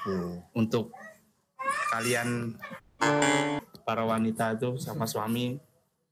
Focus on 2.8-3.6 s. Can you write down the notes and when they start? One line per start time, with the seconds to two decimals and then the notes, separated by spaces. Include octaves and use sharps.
3.01 A#2 D3 D4
3.21 C#3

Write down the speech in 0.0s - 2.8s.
untuk kalian